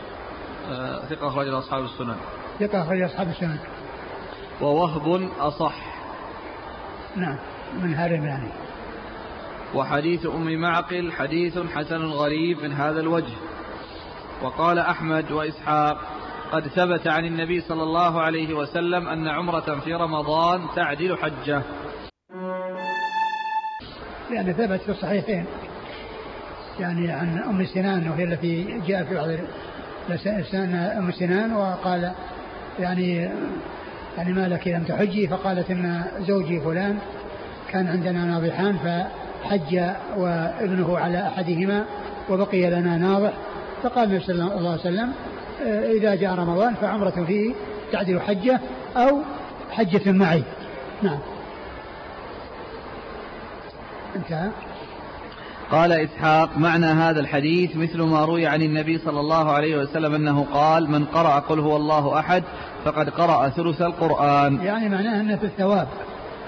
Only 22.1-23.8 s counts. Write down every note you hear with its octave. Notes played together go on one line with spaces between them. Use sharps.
F#3
A5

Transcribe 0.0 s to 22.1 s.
آه ثقة أخرج أصحاب السنن. ثقة أخرج أصحاب السنن. ووهب أصح. نعم من هارم يعني وحديث أم معقل حديث حسن غريب من هذا الوجه. وقال أحمد وإسحاق قد ثبت عن النبي صلى الله عليه وسلم أن عمرة في رمضان تعدل حجة.